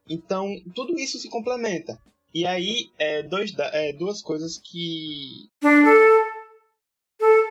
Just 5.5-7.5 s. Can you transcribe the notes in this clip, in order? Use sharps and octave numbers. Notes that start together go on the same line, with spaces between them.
D4
A4
A4